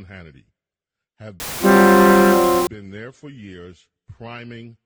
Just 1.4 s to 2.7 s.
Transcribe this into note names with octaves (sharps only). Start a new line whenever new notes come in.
F#3 G3 C4 F4